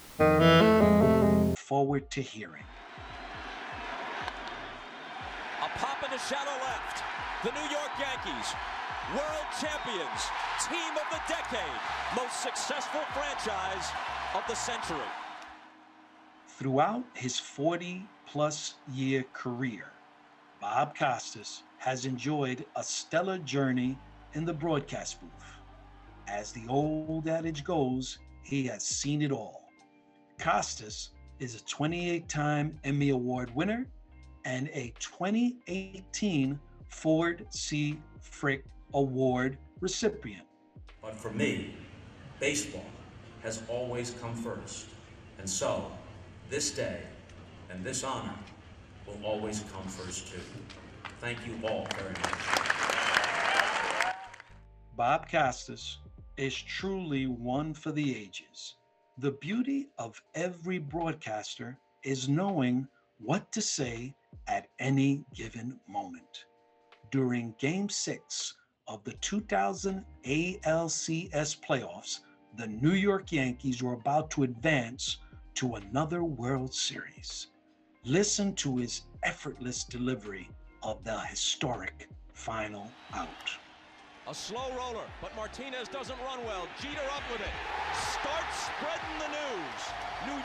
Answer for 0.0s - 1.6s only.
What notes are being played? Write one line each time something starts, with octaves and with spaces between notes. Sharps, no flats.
F2 D#3
F2 E3
F2 A3
F2 G#3
C3 A3
F2 G#3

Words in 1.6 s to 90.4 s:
forward to hearing. A pop in the shallow left. The New York Yankees, world champions, team of the decade, most successful franchise of the century. Throughout his 40 plus year career, Bob Costas has enjoyed a stellar journey in the broadcast booth. As the old adage goes, he has seen it all. Costas is a 28 time Emmy Award winner and a 2018 Ford C. Frick Award recipient. But for me, baseball has always come first. And so, this day and this honor will always come first too. Thank you all very much. Bob Costas is truly one for the ages. The beauty of every broadcaster is knowing what to say at any given moment. During Game 6 of the 2000 ALCS playoffs, the New York Yankees were about to advance to another World Series. Listen to his effortless delivery of the historic final out. A slow roller, but Martinez doesn't run well. Jeter up with it. Starts spreading the news. New